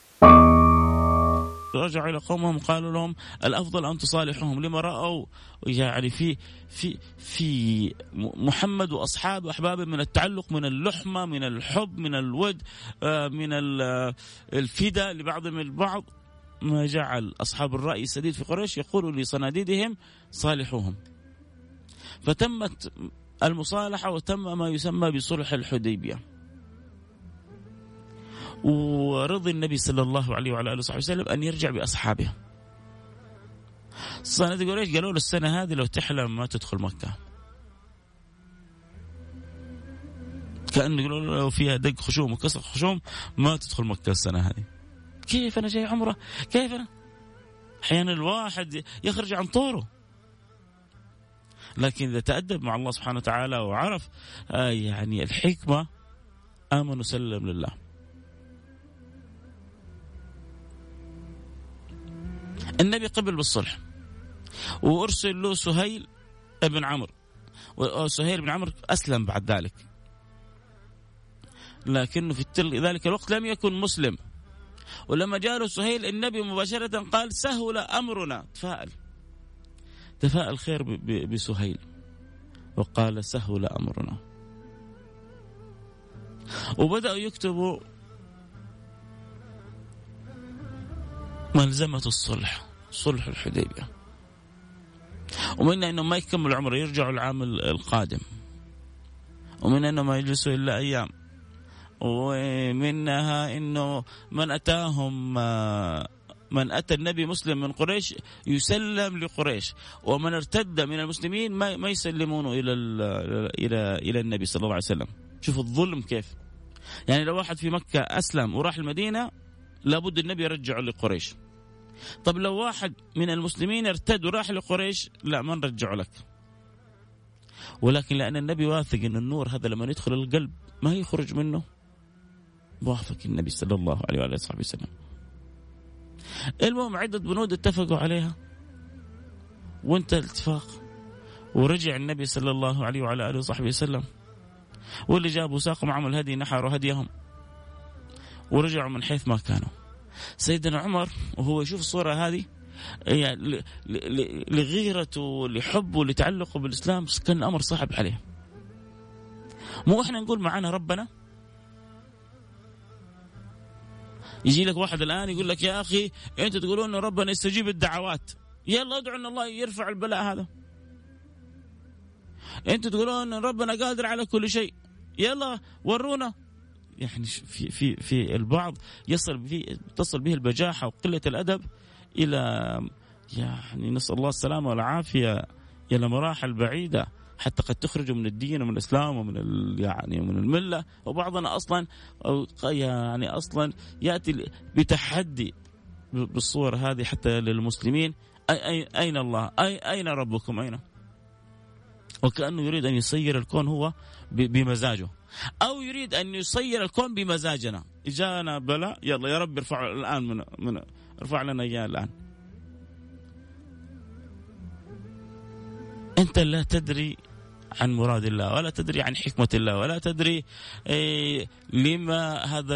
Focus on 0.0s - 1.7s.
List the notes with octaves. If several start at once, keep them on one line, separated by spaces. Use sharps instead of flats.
E2 D#5 C#6 D6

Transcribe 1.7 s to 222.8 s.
رجعوا إلى قومهم قالوا لهم الأفضل أن تصالحهم لما رأوا يعني في في في محمد وأصحابه واحبابه من التعلق من اللحمة من الحب من الود آه، من الفداء لبعضهم البعض ما جعل أصحاب الرأي السديد في قريش يقولوا لصناديدهم صالحوهم. فتمت المصالحة وتم ما يسمى بصلح الحديبية. ورضي النبي صلى الله عليه وعلى آله وصحبه وسلم أن يرجع بأصحابه. صناديد قريش قالوا له السنة هذه لو تحلم ما تدخل مكة. كأنه يقولوا لو فيها دق خشوم وكسر خشوم ما تدخل مكة السنة هذه. كيف أنا جاي عمرة؟ كيف أنا؟ أحيانا الواحد يخرج عن طوره. لكن إذا تأدب مع الله سبحانه وتعالى وعرف آه يعني الحكمة آمن وسلم لله. النبي قبل بالصلح. وأرسل له سهيل بن عمرو. وسهيل بن عمرو أسلم بعد ذلك. لكنه في ذلك الوقت لم يكن مسلم. ولما جاء له سهيل النبي مباشرة قال سهل أمرنا. تفائل تفاءل خير بسهيل. وقال سهل أمرنا. وبدأوا يكتبوا ملزمة الصلح صلح الحديبية. ومنها انهم ما يكملوا عمره يرجعوا العام القادم. ومن انهم ما يجلسوا إلا أيام. ومنها إنه من أتاهم من أتى النبي مسلم من قريش يسلم لقريش. ومن ارتد من المسلمين ما ما يسلمونه إلى إلى إلى النبي صلى الله عليه وسلم. شوف الظلم كيف. يعني لو واحد في مكة أسلم وراح المدينة لابد النبي يرجعه لقريش. طب لو واحد من المسلمين ارتد وراح لقريش لا ما نرجعه لك. ولكن لأن النبي واثق إن النور هذا لما يدخل القلب ما يخرج منه. موافق النبي صلى الله عليه وآله وصحبه وسلم. المهم عدة بنود اتفقوا عليها. وانتهى الاتفاق. ورجع النبي صلى الله عليه وعلى آله وصحبه وسلم. واللي جابوا ساقوا معهم الهدي نحروا هديهم ورجعوا من حيث ما كانوا. سيدنا عمر وهو يشوف الصورة هذه يعني لغيرته لحبه لتعلقه بالإسلام كان الأمر صعب عليه. مو إحنا نقول معانا ربنا يجي لك واحد الآن يقول لك يا أخي أنتوا تقولون إنه ربنا يستجيب الدعوات. يلا ادعوا إن الله يرفع البلاء هذا. أنتوا تقولون إن ربنا قادر على كل شيء. يلا ورونا. يعني في في في البعض يصل في تصل به البجاحة وقلة الأدب إلى يعني نسأل الله السلامة والعافية إلى مراحل بعيدة. حتى قد تخرجه من الدين ومن الإسلام ومن يعني ومن الملة. وبعضنا أصلا يعني أصلا يأتي بتحدي بالصور هذه حتى للمسلمين. أي أي أين الله؟ أي أين ربكم؟ أين؟ وكأنه يريد أن يسير الكون هو بمزاجه. أو يريد أن يسير الكون بمزاجنا. جاءنا بلاء يلا يا رب ارفع الآن من, من ارفع لنا إياه الآن. أنت لا تدري عن مراد الله ولا تدري عن حكمة الله ولا تدري إيه لما هذا